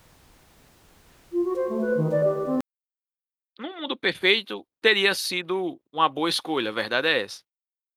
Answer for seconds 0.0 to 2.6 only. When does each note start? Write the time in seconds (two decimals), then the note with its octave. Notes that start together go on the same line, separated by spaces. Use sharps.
1.32 F4
1.44 F#4
1.56 C5
1.69 A3
1.81 B4
1.97 D#3
2.11 D5
2.24 G4
2.46 C4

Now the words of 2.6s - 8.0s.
num mundo perfeito teria sido uma boa escolha, a verdade é essa.